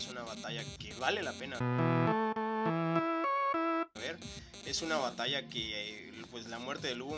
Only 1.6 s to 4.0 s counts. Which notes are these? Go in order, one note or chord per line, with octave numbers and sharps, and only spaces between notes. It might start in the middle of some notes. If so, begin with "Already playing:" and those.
Already playing: B2
E3
A3
A3
E3
E4
C#5
E4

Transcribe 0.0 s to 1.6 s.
es una batalla que vale la pena